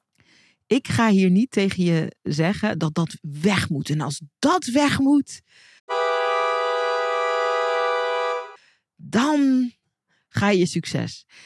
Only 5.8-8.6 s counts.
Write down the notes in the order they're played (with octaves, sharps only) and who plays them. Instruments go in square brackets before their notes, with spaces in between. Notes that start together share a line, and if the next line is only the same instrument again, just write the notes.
[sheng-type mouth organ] G4 G#4 B4 E5 B5 D6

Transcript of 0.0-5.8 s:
ik ga hier niet tegen je zeggen dat dat weg moet. En als dat weg moet,